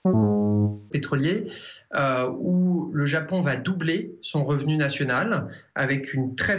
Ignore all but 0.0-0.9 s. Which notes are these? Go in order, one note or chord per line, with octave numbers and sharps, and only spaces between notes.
F#3
A2
G#2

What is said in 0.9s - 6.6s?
pétrolier, euh, où le Japon va doubler son revenu national avec une très